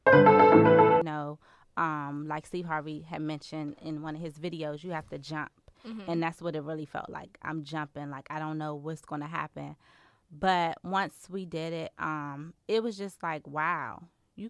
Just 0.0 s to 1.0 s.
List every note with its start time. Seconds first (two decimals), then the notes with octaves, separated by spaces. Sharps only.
0.06 C5
0.13 G2 D3 B4
0.26 A4
0.39 A4
0.52 A2 E3 A4
0.65 B4
0.78 A4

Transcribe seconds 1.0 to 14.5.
know, um, like Steve Harvey had mentioned in one of his videos, you have to jump. Mm-hmm. And that's what it really felt like. I'm jumping, like I don't know what's going to happen but once we did it, um, it was just like, wow, you